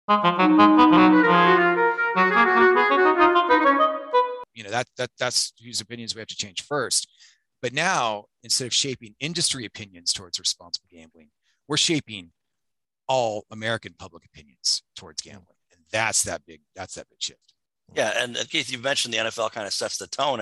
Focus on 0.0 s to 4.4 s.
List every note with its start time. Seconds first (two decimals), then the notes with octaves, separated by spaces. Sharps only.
0.09 G#3
0.24 F3
0.38 F#3 D#4
0.58 G#3
0.78 B3
0.91 F3
0.97 F#3
1.12 B4
1.23 F3 A#4
1.34 G#4
1.46 F#4
1.57 F4
1.76 A#4
1.96 A#4
2.16 F#3 F#4
2.31 G#4
2.36 A#3
2.46 F#4
2.56 A#3
2.60 F#4
2.76 B3 G#4
2.90 C#4
2.96 F#4
3.05 D#4
3.15 D#4 F4
3.35 F4
3.49 D#4 B4
3.60 D#4
3.64 C#4 C#5
3.79 D#5
4.14 B4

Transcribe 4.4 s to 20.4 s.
You know, that, that that's whose opinions we have to change first. But now, instead of shaping industry opinions towards responsible gambling, we're shaping all American public opinions towards gambling. And that's that big, that's that big shift. Yeah, and Keith, you mentioned the NFL kind of sets the tone.